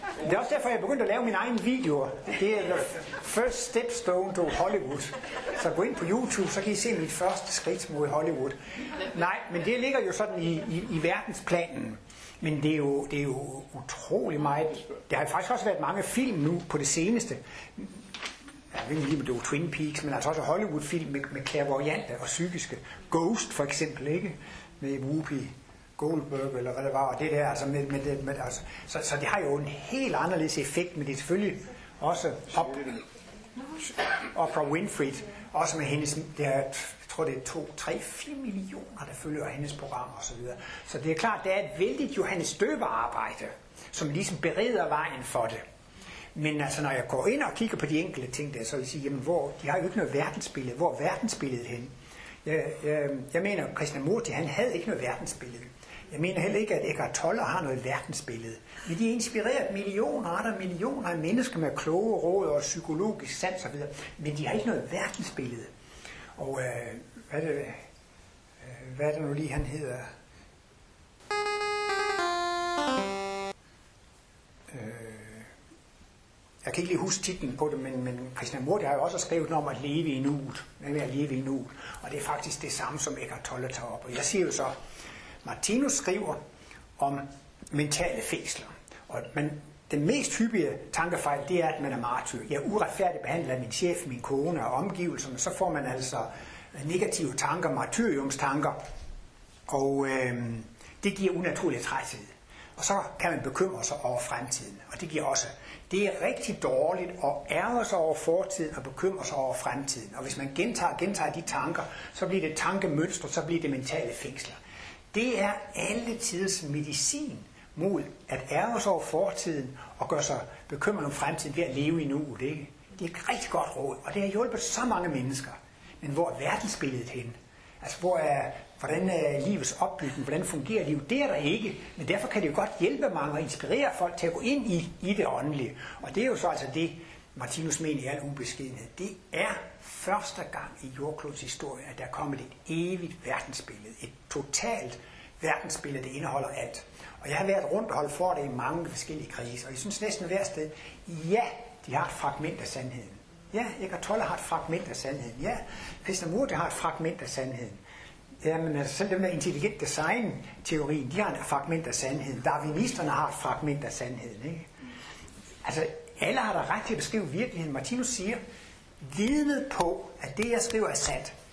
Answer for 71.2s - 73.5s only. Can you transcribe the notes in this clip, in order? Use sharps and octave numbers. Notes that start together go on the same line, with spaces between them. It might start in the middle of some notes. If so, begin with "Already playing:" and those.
G#4
G#4
G#4
G4
G#4
G4
F4
D4
C4
G3